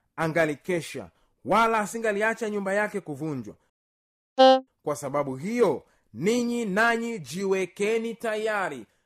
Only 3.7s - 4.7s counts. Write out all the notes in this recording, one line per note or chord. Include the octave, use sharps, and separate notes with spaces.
C4